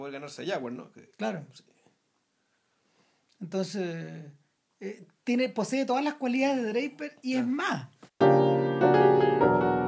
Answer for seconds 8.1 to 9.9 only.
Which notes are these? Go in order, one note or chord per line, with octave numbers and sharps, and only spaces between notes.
C#3 F3 A#3 D4 G4
C#3 F3 A#3 D4 F#4
G#4
G4
G#4
E2 B2 F#3 B3 D4 A#4
F#4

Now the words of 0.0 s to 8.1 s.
poder ganarse a Jaguar, ¿no? Que- Claro. Entonces, eh, tiene, posee todas las cualidades de Draper y es más.